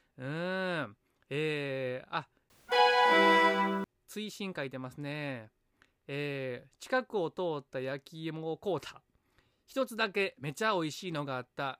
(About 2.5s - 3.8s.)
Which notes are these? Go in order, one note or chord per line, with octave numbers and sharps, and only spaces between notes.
B4 F#5 G#5 B5
G3 E4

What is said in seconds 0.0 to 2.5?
うーん。えー、あ